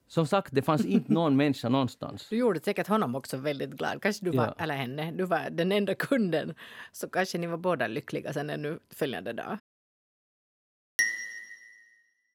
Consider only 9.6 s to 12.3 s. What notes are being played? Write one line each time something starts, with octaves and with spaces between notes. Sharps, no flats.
A#6 B6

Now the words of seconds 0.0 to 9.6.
Som sagt, det fanns inte någon människa någonstans. Du gjorde säkert honom också väldigt glad. Kanske du var, ja. eller henne, du var den enda kunden. Så kanske ni var båda lyckliga sen ännu följande dag.